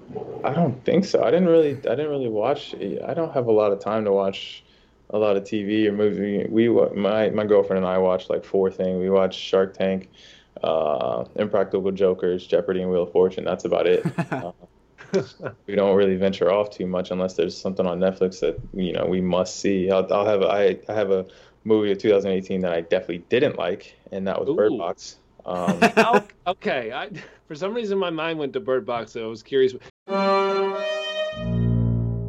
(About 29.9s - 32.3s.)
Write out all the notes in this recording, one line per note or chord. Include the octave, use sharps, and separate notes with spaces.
G3 D5
D#5
A#1